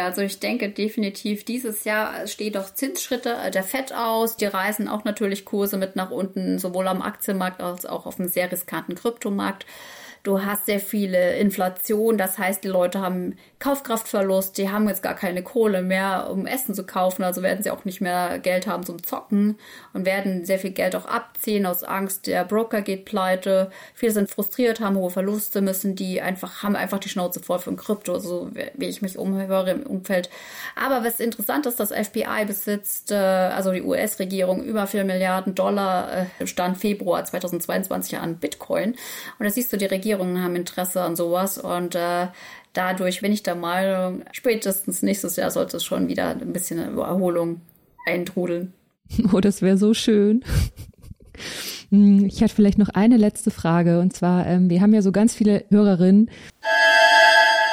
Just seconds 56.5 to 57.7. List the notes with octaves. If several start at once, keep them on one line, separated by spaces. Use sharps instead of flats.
E5 F5 A5 G6 G#6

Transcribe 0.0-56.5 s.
Also ich denke definitiv, dieses Jahr steht doch Zinsschritte der FED aus. Die reißen auch natürlich Kurse mit nach unten, sowohl am Aktienmarkt als auch auf einem sehr riskanten Kryptomarkt. Du hast sehr viele Inflation, das heißt, die Leute haben Kaufkraftverlust, die haben jetzt gar keine Kohle mehr, um Essen zu kaufen, also werden sie auch nicht mehr Geld haben zum Zocken und werden sehr viel Geld auch abziehen aus Angst, der Broker geht pleite. Viele sind frustriert, haben hohe Verluste, müssen die einfach, haben einfach die Schnauze voll von Krypto, so wie ich mich umhöre im Umfeld. Aber was interessant ist, das FBI besitzt, äh, also die US-Regierung, über 4 Milliarden Dollar, äh, Stand Februar 2022 an Bitcoin. Und da siehst du, die Regierung Regierungen haben Interesse an sowas und äh, dadurch bin ich der Meinung, spätestens nächstes Jahr sollte es schon wieder ein bisschen Erholung eintrudeln. Oh, das wäre so schön. Hm, ich hatte vielleicht noch eine letzte Frage und zwar, ähm, wir haben ja so ganz viele Hörerinnen,